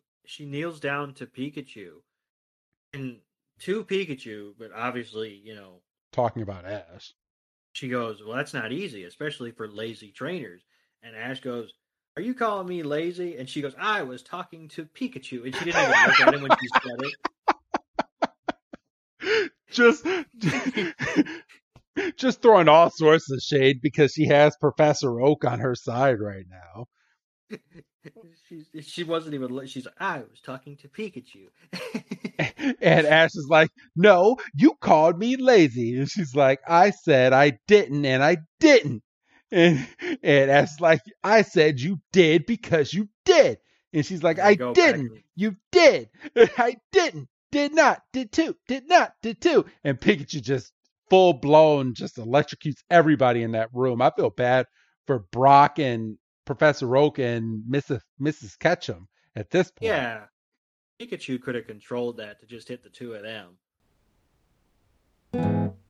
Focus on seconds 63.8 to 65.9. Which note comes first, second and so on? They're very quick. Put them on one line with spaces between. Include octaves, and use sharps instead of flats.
B3 E3 G#2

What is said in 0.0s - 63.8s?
she kneels down to Pikachu and to Pikachu, but obviously, you know, Talking about Ash. she goes, "Well, that's not easy, especially for lazy trainers." And Ash goes, "Are you calling me lazy?" And she goes, "I was talking to Pikachu," and she didn't even look at him when she said it. just just throwing all sorts of shade because she has Professor Oak on her side right now. She she wasn't even. She's like, "I was talking to Pikachu." And Ash is like, "No, you called me lazy." And she's like, "I said I didn't, and I didn't." And and Ash is like, "I said you did because you did." And she's like, "I didn't. You did. I didn't. Did not. Did too. Did not. Did too." And Pikachu just full blown just electrocutes everybody in that room. I feel bad for Brock and Professor Oak and Mrs. Mrs. Ketchum at this point. Yeah, Pikachu could have controlled that to just hit the two of them.